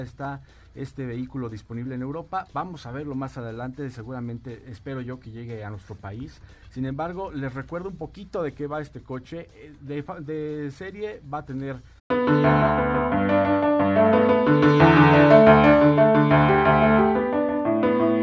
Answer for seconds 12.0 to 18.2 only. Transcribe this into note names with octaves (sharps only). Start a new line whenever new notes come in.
B3
D3
D2
D2
B3
B3
G2
D4
D4
D4
G2
A3
B3
B3
D3
D3
E2
D3
D4
A3
D2
D4
D3
A3
D3
D2
G4
D2
A3
G4
B3
D4
D4
A2
B3
A2